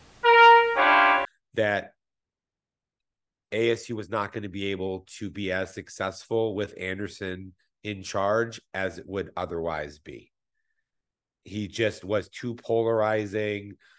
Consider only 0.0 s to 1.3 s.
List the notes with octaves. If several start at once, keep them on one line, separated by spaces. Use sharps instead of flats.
A#4
C#4 D4 E4 F4 G4 C#5